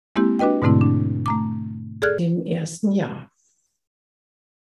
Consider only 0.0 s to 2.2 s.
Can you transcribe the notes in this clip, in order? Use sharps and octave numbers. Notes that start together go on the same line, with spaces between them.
G#3 A#3 C4 E4 G4
D4 F#4 B4 D#5 G5
G#2 B2 D3 A3 C4 E4
D4
A3 A#5 D6
G#4 A4 D5 F6 F#6 G#6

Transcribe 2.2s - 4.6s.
dem ersten Jahr.